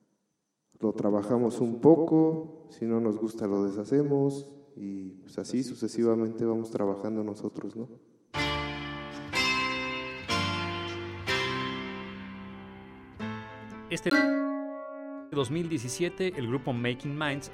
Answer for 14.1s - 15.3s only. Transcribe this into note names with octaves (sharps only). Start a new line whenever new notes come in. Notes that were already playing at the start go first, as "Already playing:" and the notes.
C#4 G4 D5 D#5 F6 G6 B6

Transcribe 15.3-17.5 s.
2017, el grupo Making Minds